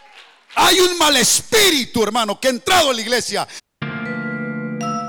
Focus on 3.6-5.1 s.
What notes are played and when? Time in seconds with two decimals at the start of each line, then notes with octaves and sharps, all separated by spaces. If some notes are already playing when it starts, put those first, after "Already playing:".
3.82 D2 F3 A#3
4.06 B4
4.81 F5 E6